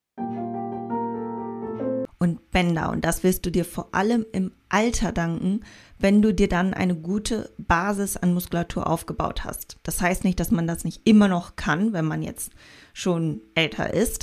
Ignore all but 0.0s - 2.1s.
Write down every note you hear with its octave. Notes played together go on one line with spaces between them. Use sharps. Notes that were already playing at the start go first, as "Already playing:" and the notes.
A#2 G3 A#3 G4 G5
F4 F5
G4 G5
G4 G5
A#3 A#4
A4
G4
A#2 A3 A4
C4 C5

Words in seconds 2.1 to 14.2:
und Bänder. Und das wirst du dir vor allem im Alter danken, wenn du dir dann eine gute Basis an Muskulatur aufgebaut hast. Das heißt nicht, dass man das nicht immer noch kann, wenn man jetzt schon älter ist.